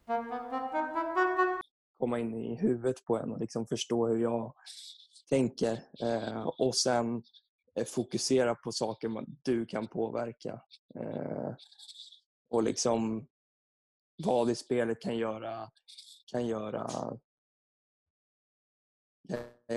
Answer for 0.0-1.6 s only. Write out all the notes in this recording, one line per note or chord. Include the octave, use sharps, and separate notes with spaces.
A#3
B3
C4
D#4
E4
F#4
F#4